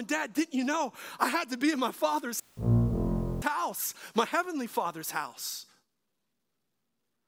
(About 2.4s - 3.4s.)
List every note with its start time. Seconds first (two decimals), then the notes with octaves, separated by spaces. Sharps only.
2.58 A#1
2.92 F1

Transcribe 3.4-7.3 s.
house, my heavenly father's house?